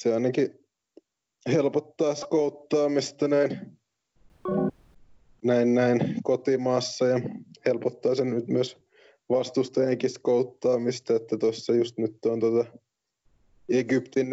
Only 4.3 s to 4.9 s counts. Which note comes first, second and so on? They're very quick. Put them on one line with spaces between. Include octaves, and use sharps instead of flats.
F#4 G3 E3 G#3 C4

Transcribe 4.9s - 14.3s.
näin, näin kotimaassa ja helpottaa sen nyt myös vastustajienkin skouttaamista, että tuossa just nyt on tota Egyptin